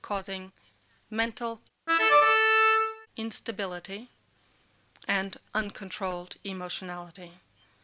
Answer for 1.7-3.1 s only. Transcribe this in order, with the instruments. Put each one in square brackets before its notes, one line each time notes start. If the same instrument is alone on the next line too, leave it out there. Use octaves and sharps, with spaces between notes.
[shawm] E4
A4
D5
A4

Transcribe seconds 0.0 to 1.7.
causing mental